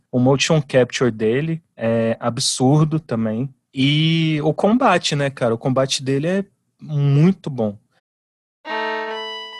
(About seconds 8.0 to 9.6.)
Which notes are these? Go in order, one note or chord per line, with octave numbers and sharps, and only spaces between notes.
A3 D#4
B5